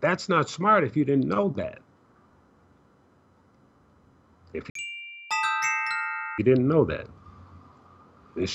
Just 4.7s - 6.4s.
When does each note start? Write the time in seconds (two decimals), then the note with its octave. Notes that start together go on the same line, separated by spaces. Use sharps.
4.75 D7 F7
5.31 A5 D#6 B6 E7
5.43 D#6 E6 G6
5.62 A#6 C7 C#7 E7
5.87 F6 A#6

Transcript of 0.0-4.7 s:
that's not smart if you didn't know that. If